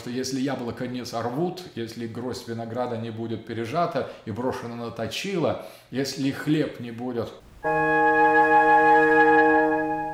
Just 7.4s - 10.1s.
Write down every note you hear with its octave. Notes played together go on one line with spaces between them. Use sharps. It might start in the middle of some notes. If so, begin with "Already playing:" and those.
D#3 G#5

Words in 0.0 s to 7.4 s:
что если яблоко не сорвут, если гроздь винограда не будет пережата и брошена на точило, если хлеб не будет